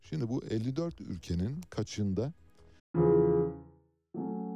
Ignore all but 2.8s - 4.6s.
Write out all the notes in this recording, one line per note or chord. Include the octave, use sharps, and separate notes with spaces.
E2 C#3 F3
F#3 A3 C#4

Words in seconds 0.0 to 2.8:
Şimdi bu 54 ülkenin kaçında